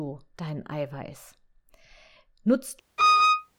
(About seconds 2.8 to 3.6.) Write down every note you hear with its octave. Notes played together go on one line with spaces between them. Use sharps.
D#6